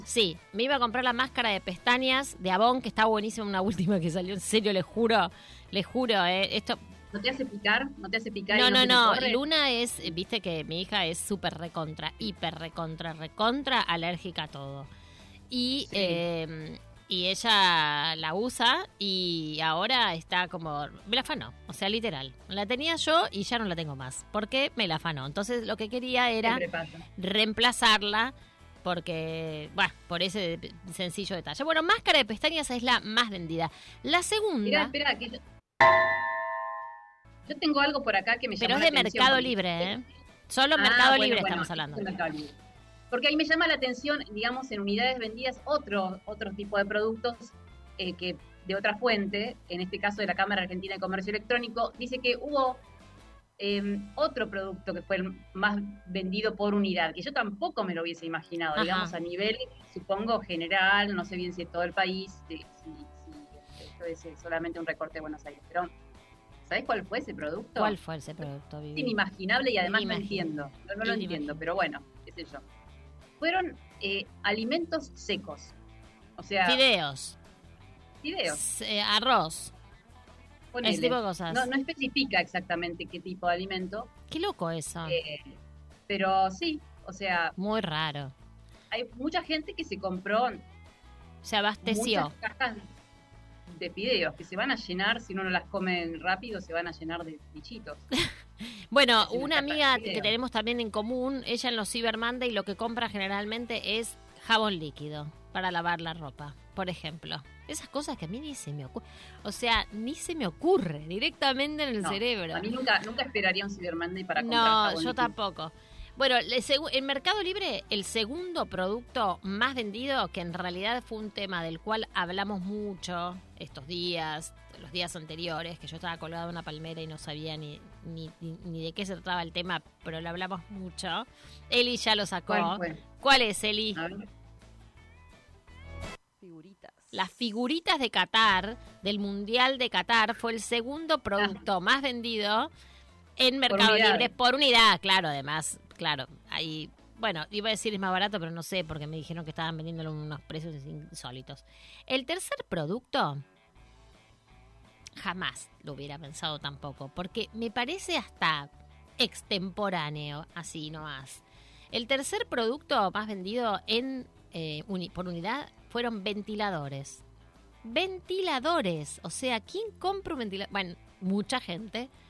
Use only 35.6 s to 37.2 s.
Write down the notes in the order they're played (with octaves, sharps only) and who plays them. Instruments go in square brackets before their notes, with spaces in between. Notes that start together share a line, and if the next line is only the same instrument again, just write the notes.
[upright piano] E5 G#5 A#5 C6 A6 B6